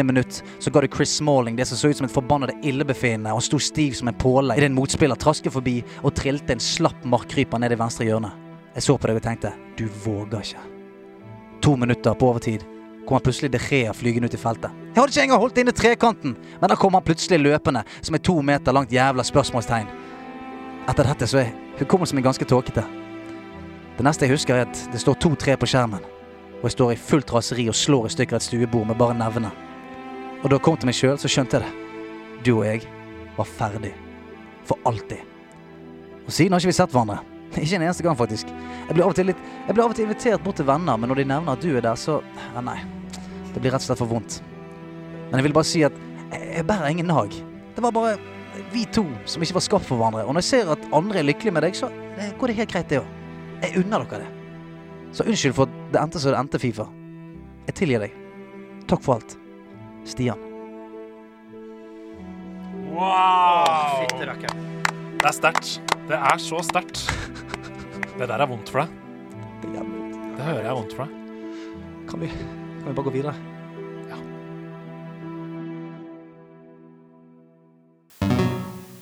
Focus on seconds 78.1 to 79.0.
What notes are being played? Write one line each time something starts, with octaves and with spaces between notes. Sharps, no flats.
G2
B2
F#3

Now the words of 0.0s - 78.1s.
minutt så ga du Chris Smalling det som så ut som et forbannede illebefinnende, og sto stiv som en påle idet en motspiller trasket forbi og trilte en slapp markkryper ned i venstre hjørne. Jeg så på deg og tenkte du våger ikke. To minutter på overtid kom han plutselig De Rea flygende ut i feltet. Jeg hadde ikke engang holdt inne trekanten, men da kom han plutselig løpende som et to meter langt jævla spørsmålstegn. Etter dette så er hukommelsen min ganske tåkete. Det neste jeg husker, er at det står 2-3 på skjermen, og jeg står i fullt raseri og slår i stykker et stuebord med bare nevene. Og da jeg kom til meg sjøl, så skjønte jeg det. Du og jeg var ferdig. For alltid. Og siden har ikke vi sett hverandre. Ikke en eneste gang, faktisk. Jeg blir av og til, litt, jeg blir av og til invitert bort til venner, men når de nevner at du er der, så ja, Nei. Det blir rett og slett for vondt. Men jeg vil bare si at jeg, bærer ingen nag. Det var bare vi to som ikke var skapt for hverandre. Og når jeg ser at andre er lykkelige med deg, så går det helt greit, det òg. Jeg unner dere det. Så unnskyld for at det endte som det endte, Fifa. Jeg tilgir deg. Takk for alt. Stian. Wow! Fytti rakkeren. Det er sterkt. Det er så sterkt. Det der er vondt for deg. Det er vondt. Det hører jeg er vondt for deg. Kan vi, kan vi bare gå videre?